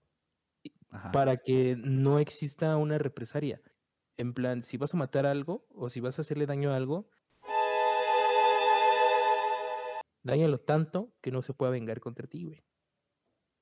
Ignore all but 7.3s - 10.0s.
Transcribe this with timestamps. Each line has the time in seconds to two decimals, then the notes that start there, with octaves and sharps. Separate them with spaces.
7.46 G#4 B4 D#5 A5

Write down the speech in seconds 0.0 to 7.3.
Ajá. para que no exista una represalia. En plan, si vas a matar algo o si vas a hacerle daño a algo,